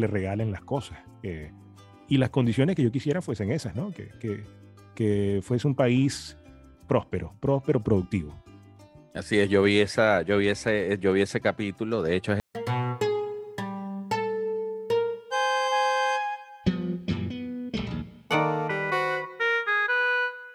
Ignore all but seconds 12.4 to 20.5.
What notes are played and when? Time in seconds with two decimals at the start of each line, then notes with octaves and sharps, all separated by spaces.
12.55 A#3
12.67 B2
13.01 G#4
13.58 G3
14.11 A4
14.90 A#4
15.32 C5 G#5 G6
15.71 G#5
16.66 F3 G3 B3
17.08 F#2 A#2 E3 G3
17.30 B3
17.74 D1 C2 G3 A3
17.87 A#1 D#2
18.31 D#3 A#3 A4 D5 F#5
18.69 G3 B4
18.91 F#4 C5
19.40 A#4
19.67 G#4
19.88 B4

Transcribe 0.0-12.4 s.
le regalen las cosas. Eh, y las condiciones que yo quisiera fuesen esas, ¿no? Que, que, que fuese un país próspero, próspero, productivo. Así es, yo vi, esa, yo, vi ese, yo vi ese capítulo, de hecho es